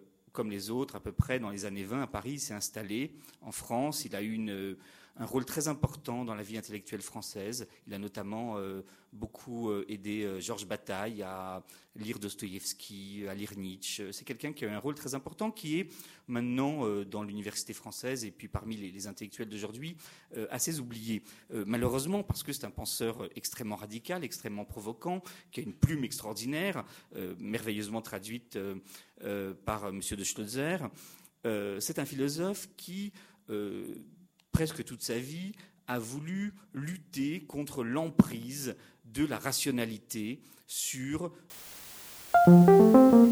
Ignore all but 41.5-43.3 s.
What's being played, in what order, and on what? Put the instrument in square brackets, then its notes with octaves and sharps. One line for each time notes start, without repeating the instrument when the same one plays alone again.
[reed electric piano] F5
F3
G4
A3
C4
A#3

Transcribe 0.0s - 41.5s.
comme les autres, à peu près dans les années 20 à Paris, il s'est installé en France. Il a eu une, un rôle très important dans la vie intellectuelle française. Il a notamment euh, beaucoup euh, aidé euh, Georges Bataille à lire Dostoïevski, à lire Nietzsche. C'est quelqu'un qui a eu un rôle très important, qui est maintenant dans l'université française et puis parmi les, intellectuels d'aujourd'hui assez oublié. malheureusement, parce que c'est un penseur extrêmement radical, extrêmement provocant, qui a une plume extraordinaire, merveilleusement traduite par Monsieur de Schlotzer. c'est un philosophe qui presque toute sa vie, a voulu lutter contre l'emprise de la rationalité sur